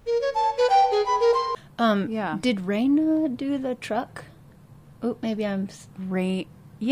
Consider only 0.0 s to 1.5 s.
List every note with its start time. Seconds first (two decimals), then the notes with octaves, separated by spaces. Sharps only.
0.06 A#4
0.21 C#5
0.35 A5
0.58 B4
0.70 G5
0.92 G#4
1.06 B5
1.20 A#4
1.34 C6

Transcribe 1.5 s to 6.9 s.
Um, Yeah. Did Raina do the truck? Oh, maybe I'm. s- Right. maybe